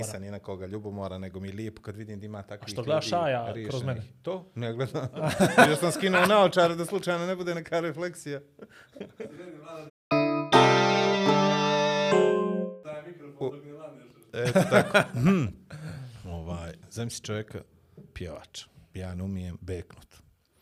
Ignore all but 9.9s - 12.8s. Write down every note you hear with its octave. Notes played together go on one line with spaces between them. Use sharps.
D3 E4 D#6
C3 G3 F4 G4 A4 D#5 G5
D3 A4
F#3 G#3 C5